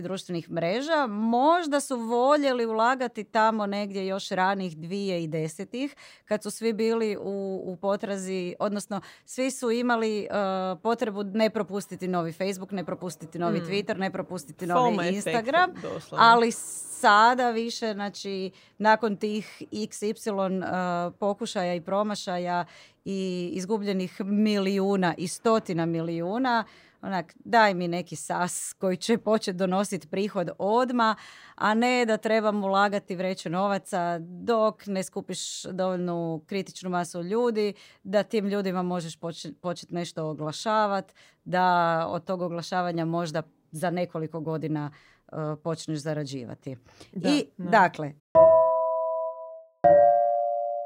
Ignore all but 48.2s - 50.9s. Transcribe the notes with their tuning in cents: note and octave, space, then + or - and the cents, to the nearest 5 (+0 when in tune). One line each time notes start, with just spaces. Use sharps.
C5 +0 E5 -25 B5 +0
D5 -15 F5 +0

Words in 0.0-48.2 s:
društvenih mreža. Možda su voljeli ulagati tamo negdje još ranih dvije i desetih, kad su svi bili u, u potrazi, odnosno svi su imali uh, potrebu ne propustiti novi Facebook, ne propustiti novi mm. Twitter, ne propustiti novi Instagram, ali sada više, znači, nakon tih XY uh, pokušaja i promašaja i izgubljenih milijuna i stotina milijuna, onak, daj mi neki sas koji će početi donositi prihod odma, a ne da trebam ulagati vreće novaca dok ne skupiš dovoljnu kritičnu masu ljudi, da tim ljudima možeš početi nešto oglašavati, da od tog oglašavanja možda za nekoliko godina uh, počneš zarađivati. Da, I da. dakle,